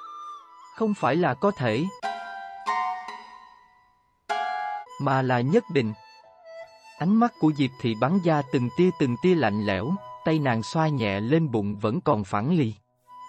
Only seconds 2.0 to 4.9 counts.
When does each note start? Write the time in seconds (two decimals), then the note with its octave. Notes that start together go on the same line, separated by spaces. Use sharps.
2.03 F5 G5 B5
2.66 F#5 A#5 C6 D6
3.08 B5
4.29 F5 F#5 G#5 D6